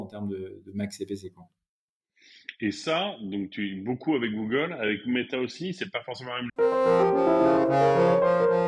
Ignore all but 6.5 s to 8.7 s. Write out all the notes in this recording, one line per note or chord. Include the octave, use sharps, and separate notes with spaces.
C4 A#4
C5
F3 A#4
G4
F3 C#4
E4
C#3 E4
C5
C#3 C5
A#4
F3 A#4
C#5
F3 C5
A#4
F3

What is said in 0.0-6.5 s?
en termes de, de max CPC. Quoi. Et ça, donc tu beaucoup avec Google, avec Meta aussi, c'est pas forcément la même